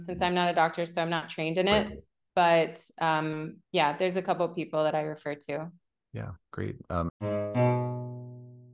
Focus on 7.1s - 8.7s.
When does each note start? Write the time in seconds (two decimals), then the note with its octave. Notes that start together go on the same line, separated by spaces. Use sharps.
7.21 G#2
7.55 B2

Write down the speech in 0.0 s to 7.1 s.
since i'm not a doctor so i'm not trained in it right. but um, yeah there's a couple people that i refer to Yeah, great. Um,